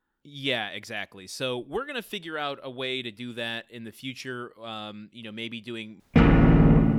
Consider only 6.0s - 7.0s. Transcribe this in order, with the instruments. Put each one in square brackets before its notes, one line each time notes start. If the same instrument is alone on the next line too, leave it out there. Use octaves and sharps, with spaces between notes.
[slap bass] D1 A1 D3 A#3